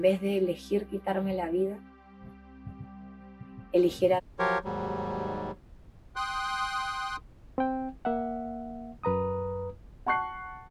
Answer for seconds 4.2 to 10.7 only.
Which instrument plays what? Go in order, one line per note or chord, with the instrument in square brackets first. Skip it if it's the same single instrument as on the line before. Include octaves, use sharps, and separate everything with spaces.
[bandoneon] F3 F#3 F4 G4 A#4 C#5
D#2 G#2 F#3 G3
[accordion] G5 C6 D#6 F#6
[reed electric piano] C4 G5
A#3 E5 F#5
F#2 B4 A#5 D#6
[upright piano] F#5 A5 C#6 F#6 C7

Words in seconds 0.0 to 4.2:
vez de elegir quitarme la vida, eligiera